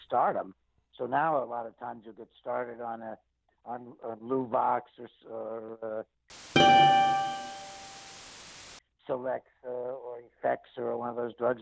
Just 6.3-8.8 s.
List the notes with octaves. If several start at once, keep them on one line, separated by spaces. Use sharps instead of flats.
D5 G5